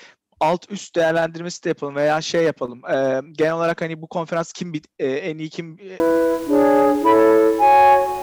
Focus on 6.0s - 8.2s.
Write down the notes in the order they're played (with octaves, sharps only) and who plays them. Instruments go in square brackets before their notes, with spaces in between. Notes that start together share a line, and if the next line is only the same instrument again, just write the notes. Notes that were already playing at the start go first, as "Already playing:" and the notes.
Already playing: [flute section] E4 B4
D4 G#4 C#5
E4 A4 C#5 B5
F#4 C#5 G#5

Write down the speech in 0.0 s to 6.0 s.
alt üst değerlendirmesi de yapalım veya şey yapalım. E, genel olarak hani bu konferans kim bit, e, en iyi kim